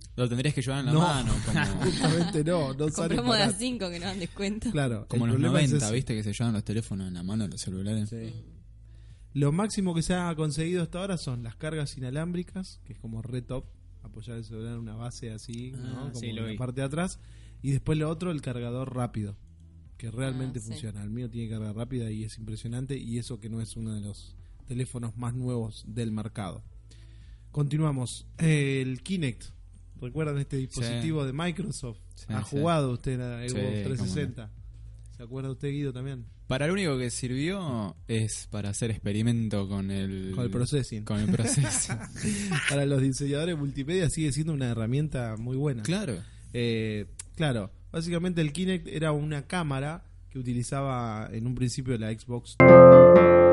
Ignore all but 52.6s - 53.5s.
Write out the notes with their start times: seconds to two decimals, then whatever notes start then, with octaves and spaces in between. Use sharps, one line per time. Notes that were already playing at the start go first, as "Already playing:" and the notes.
Already playing: F2 C3 C5 D5
52.68 F3
52.92 D4
53.16 F2